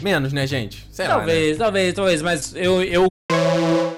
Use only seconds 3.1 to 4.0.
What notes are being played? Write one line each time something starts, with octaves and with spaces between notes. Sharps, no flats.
E3 C5 C#5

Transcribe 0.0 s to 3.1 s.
Menos, né, gente? Sei talvez, lá, né? talvez, talvez, mas eu, eu.